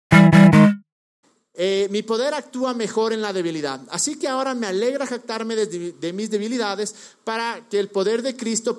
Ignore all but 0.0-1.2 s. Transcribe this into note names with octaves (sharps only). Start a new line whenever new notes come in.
E3 G3
E3 G3
D#3 G#3